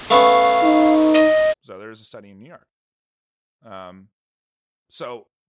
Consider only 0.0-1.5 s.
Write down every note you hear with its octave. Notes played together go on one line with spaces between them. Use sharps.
A3 B3 C#4 F5
D#4
D#5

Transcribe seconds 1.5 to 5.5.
So there's a study in New York. Um, so